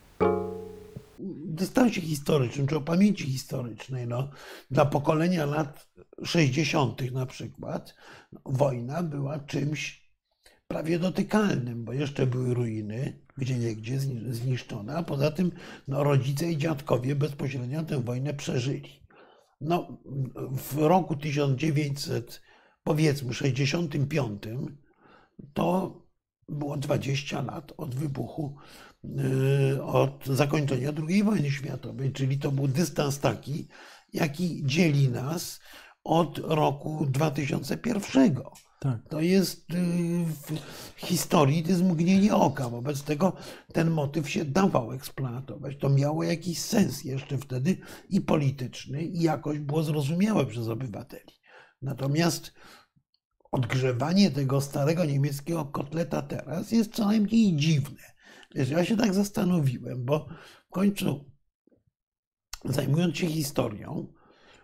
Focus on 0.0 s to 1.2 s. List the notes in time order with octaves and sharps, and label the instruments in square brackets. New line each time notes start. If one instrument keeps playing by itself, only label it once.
[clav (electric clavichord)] F#2 C#4 F4 [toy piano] G#4 A4 G#5